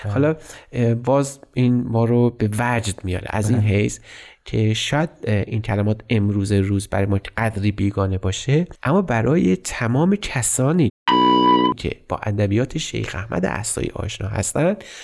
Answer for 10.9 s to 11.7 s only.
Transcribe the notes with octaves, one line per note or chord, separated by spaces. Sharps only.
B1 B5